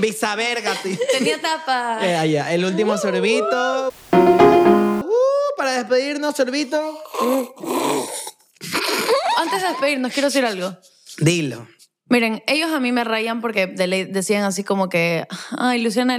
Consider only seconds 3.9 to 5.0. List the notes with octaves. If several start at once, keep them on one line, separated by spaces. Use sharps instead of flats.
F#3 F4
F4
D3 F4 G#4
F4
G#3 F4